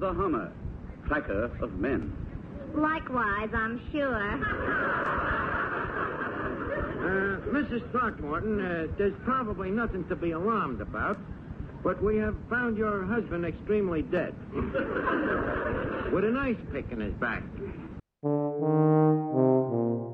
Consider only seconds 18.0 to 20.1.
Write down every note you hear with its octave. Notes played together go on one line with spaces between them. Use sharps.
D3
D#3
C3
A#2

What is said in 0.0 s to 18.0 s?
the Hummer, tracker of men. Likewise, I'm sure. Uh, Mrs. Throckmorton, uh, there's probably nothing to be alarmed about, but we have found your husband extremely dead. With an ice pick in his back.